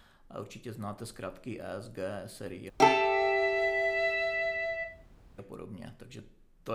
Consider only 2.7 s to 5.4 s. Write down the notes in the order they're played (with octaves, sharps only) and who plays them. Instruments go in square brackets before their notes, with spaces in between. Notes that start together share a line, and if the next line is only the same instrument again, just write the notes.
[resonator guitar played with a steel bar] G4 A4 [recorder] E5